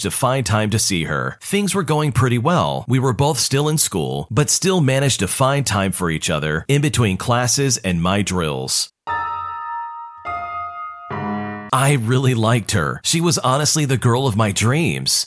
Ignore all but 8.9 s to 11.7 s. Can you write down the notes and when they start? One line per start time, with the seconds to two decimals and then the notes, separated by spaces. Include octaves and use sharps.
9.07 A#5 D#6 E6 A6
10.25 F5 D#6
11.11 G#2 B5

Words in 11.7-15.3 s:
I really liked her. She was honestly the girl of my dreams.